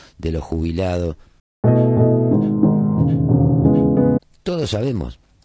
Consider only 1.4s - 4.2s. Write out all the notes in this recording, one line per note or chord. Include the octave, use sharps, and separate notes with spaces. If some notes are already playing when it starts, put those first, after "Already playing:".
B2 A3 E4 A4 D#5
B2 A3 E4 A4 D#5
G#1 G#2 D#3
G#1 G#2 D#3
E1 D#2 C#3
E1 D#2 C#3
E2 C#3 G#3 B3
C#3 G#3 B3